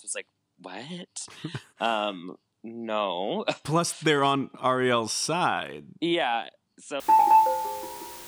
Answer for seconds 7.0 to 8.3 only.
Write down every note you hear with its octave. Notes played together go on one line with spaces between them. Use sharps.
F4 A5
G#5
F4 A5
C5
G#4
F4
F4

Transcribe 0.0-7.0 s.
was like what um no. Plus, they're on Ariel's side. yeah. So